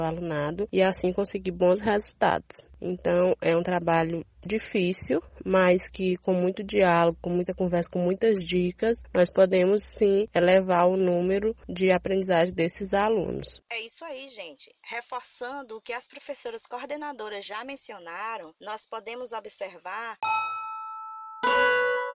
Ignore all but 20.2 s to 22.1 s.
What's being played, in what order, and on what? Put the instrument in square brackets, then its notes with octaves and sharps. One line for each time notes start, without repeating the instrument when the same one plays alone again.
[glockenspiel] A5 E6
[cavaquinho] B4 C#5